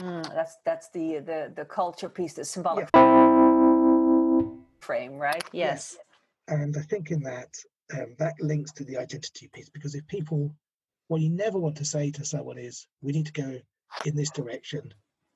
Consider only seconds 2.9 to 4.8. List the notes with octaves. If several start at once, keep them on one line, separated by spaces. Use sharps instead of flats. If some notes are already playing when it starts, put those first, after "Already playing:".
C4 E4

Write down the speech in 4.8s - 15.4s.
frame, right? Yes. yes. And I think in that um, that links to the identity piece because if people, what you never want to say to someone is, we need to go in this direction